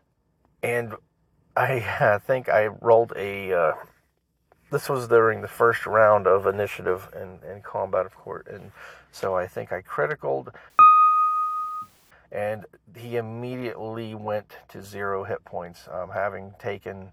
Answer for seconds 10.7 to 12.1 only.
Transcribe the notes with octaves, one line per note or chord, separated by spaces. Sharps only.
D#6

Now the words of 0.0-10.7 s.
and I think I rolled a uh, this was during the first round of initiative and, and combat, of course. And so I think I criticaled,